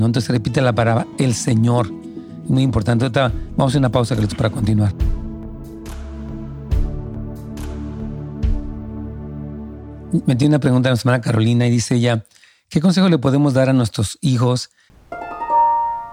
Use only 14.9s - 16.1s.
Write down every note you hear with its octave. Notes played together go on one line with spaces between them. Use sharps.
F5
A5
D#6
A#5
D5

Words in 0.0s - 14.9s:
¿no? Entonces, repite la palabra, el Señor. Muy importante. vamos a una pausa, para continuar. Me tiene una pregunta a nuestra hermana Carolina y dice ella, ¿qué consejo le podemos dar a nuestros hijos